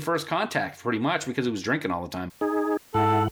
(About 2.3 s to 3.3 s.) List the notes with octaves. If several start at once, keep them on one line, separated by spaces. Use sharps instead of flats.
D#4 G#4
G#2 E4 A4 F#5